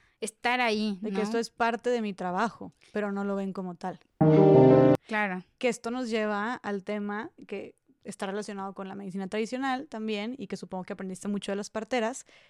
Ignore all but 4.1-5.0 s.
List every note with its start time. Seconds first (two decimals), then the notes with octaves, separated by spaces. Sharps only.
4.20 D#3 D4
4.36 G3
4.53 C3 D4
4.71 C4